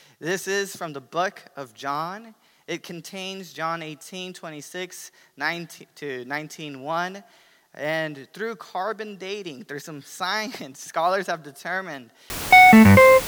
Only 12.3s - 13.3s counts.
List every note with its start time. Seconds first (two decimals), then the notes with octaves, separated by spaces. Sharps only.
12.52 F#5
12.73 A3
12.85 G2
12.97 C5